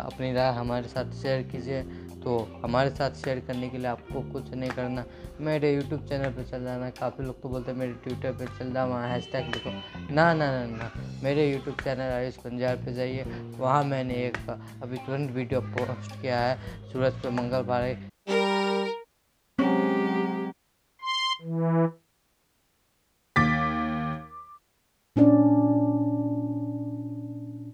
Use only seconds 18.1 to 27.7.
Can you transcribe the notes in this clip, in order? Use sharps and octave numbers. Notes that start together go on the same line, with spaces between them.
G3 A#4
F#3 G#3 C4 C#4 G4 F#5 A#5
C6
E3
D#2 D6 A6 B6
A#2 C#4 D4 D5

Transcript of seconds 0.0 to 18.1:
अपनी राय हमारे साथ शेयर कीजिए। तो हमारे साथ शेयर करने के लिए आपको कुछ नहीं करना। मेरे यूट्यूब चैनल पर चल जाना। काफ़ी लोग तो बोलते हैं, मेरे ट्विटर पर चल जाओ वहाँ हैश टैग लिखो ना ना ना ना। मेरे यूट्यूब चैनल आयुष पंजाब पे जाइए। वहाँ मैंने एक अभी तुरंत वीडियो पोस्ट किया है, सूरज पे मंगल भारे